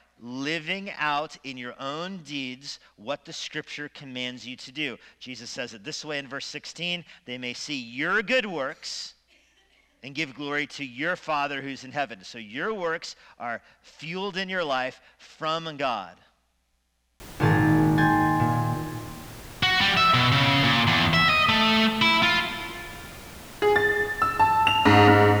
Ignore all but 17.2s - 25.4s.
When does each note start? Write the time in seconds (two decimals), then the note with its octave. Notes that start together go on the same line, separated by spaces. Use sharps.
17.40 G#1 A#2 D#3 G#4 A#4 A6
17.98 G5 G#5 C6 A6
18.40 A#2
19.63 F#4
19.81 G3
19.97 E5
20.14 B2
20.32 C#3
20.64 A#2
20.88 E2
21.14 E5
21.29 D#5
21.49 A3
22.02 E4
22.23 F4
23.62 G#4
23.76 A6
24.22 E6
24.40 A5
24.67 F7
24.85 G#2
25.08 G#2